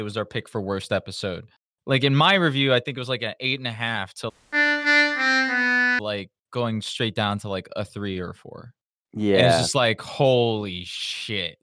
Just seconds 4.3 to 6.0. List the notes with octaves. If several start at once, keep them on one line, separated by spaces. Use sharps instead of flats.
D4
D4
C4
B3